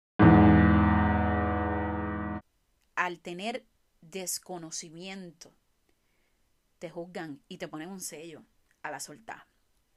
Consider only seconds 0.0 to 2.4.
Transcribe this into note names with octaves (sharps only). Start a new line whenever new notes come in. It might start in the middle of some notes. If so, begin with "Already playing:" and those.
E2 G#2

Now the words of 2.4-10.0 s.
al tener desconocimiento, te juzgan y te ponen un sello a la soltar.